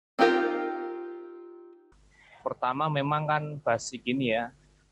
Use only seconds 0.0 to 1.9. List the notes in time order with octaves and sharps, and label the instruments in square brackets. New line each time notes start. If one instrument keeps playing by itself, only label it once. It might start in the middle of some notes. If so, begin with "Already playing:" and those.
[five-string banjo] C4 D#4 F4 G4 A#4